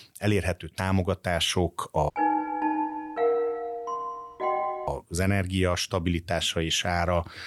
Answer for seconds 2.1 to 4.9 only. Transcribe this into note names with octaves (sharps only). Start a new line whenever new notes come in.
D#4 B4 G#5
D#4 A5
A#4 F5 F#5
C6
F#4 D#5 F#5 G5 C6